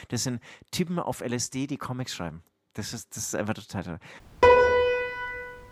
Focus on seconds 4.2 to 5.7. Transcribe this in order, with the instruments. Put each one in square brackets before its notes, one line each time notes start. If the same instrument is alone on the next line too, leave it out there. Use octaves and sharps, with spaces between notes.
[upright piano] B4